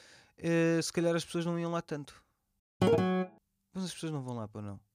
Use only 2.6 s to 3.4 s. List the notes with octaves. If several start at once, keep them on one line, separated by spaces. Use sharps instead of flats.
F#3
A#4
E3
F#3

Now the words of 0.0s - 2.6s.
uh, se calhar as pessoas não iam lá tanto.